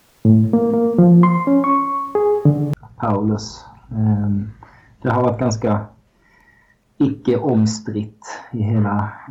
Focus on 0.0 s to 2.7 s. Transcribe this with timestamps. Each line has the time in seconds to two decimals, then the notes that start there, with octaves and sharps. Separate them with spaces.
0.25 A2
0.53 A#3
0.74 A#3
0.98 F3
1.23 C6
1.47 C#4
1.64 C#6
2.15 G#4
2.45 D3